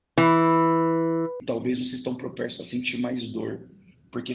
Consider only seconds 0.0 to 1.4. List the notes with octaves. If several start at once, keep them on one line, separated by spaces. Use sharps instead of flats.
E3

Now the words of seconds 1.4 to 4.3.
talvez vocês estão propensos a sentir mais dor, porque